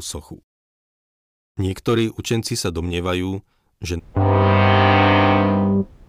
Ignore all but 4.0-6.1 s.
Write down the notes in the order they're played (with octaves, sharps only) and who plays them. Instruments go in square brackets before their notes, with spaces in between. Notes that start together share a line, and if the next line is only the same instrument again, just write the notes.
[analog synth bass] G2 [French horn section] C3 D#3 B3